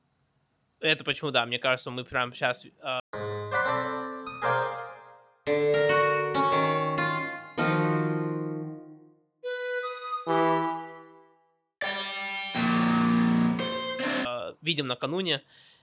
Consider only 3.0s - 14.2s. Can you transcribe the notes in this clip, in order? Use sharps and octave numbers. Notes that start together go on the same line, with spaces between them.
G#2
C5 D5 F#5 B5
C4 A4 D5
D#6
G#4 A#4 C5 D5 F5 G5
D3
A#4
F#4
C#4
D#3
F4
D#3 F3 F4 F#4
B4
D#6
E3 G4
D5 G5
F2 A#2
C5
C4 D4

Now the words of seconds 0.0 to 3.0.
это почему, да, мне кажется, мы прямо сейчас